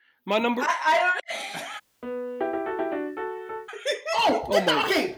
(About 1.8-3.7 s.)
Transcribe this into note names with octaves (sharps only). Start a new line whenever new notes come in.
B3
E4 G4
E4 G4
F#4 A4
E4 G4
D4 F#4
F#4 A4
A4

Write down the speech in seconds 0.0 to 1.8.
My number. I, I